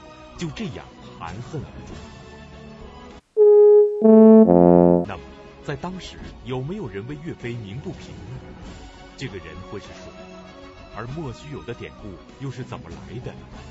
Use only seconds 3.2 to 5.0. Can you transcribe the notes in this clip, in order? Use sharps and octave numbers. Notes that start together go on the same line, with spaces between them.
G#4
A3
F2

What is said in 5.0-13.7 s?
那么。在当时，有没有人为岳飞鸣不平呢？这个人会是谁？而莫须有的典故又是怎么来的？